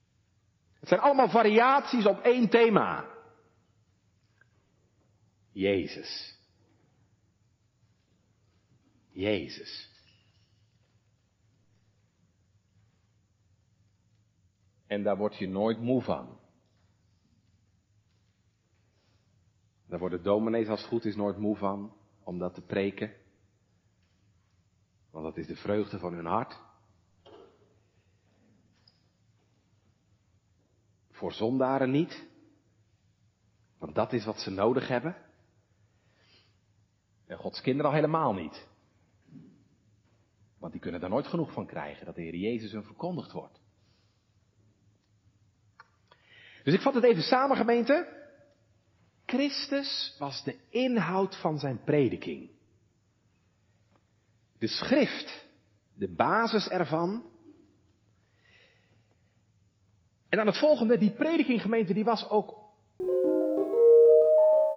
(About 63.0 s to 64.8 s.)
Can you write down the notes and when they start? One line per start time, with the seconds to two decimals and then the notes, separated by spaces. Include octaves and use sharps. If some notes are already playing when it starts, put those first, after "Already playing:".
Already playing: F#4
63.08 C5
63.24 D#4
63.41 E5
63.57 G4
63.73 A#4
63.89 D#5
64.05 D#5
64.22 D#5
64.38 A5
64.53 C#5